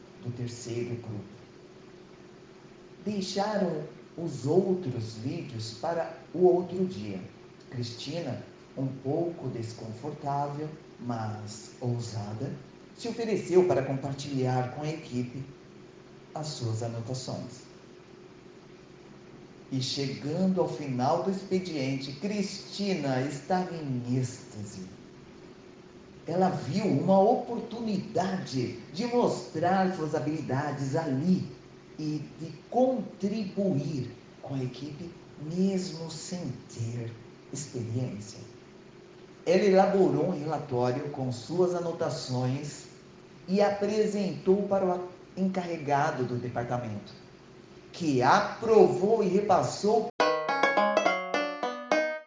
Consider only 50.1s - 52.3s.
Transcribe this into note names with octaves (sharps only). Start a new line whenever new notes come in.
D#3 B4
C#4
C#5
G#3
E5
F#3 F5
D4
B3
D#4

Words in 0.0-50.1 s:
do terceiro grupo. Deixaram os outros vídeos para o outro dia. Cristina, um pouco desconfortável, mas ousada, se ofereceu para compartilhar com a equipe as suas anotações. E chegando ao final do expediente, Cristina estava em êxtase. Ela viu uma oportunidade de mostrar suas habilidades ali e de contribuir com a equipe, mesmo sem ter experiência. Ela elaborou um relatório com suas anotações e apresentou para o encarregado do departamento que aprovou e repassou